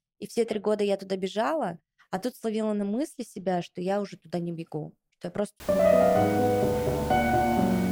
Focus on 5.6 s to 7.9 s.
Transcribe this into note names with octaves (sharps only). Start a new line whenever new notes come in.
F#2 D5
E5
D#5
B3
F5
G#2 F#5
B3
D2
D2
A#2 F#5
A#2
F#2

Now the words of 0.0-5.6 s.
И все три года я туда бежала, а тут словила на мысли себя, что я уже туда не бегу что я просто